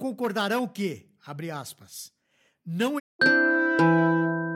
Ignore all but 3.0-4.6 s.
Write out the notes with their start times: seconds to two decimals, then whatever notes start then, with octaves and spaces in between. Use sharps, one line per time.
3.21 C4 D4 E4 G6
3.79 E3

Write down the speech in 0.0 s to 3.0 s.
concordarão que, abre aspas, não